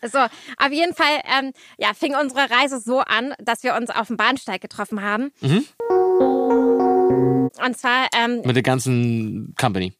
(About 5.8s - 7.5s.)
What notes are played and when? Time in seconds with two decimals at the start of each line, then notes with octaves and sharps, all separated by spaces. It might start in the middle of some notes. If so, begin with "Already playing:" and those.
Already playing: A#4
5.90 F#4
6.20 C4
6.50 A#4
6.80 F#4
7.10 C3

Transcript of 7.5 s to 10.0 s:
Und zwar, ähm, Mit der ganzen Company.